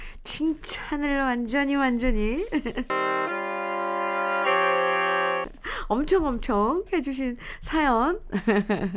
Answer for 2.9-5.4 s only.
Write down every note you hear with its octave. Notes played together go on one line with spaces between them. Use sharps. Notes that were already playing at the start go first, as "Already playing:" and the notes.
Already playing: D#3 G3 C4
G3 C#4 F4
F3 C4 G4 C#5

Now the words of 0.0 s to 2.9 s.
칭찬을 완전히 완전히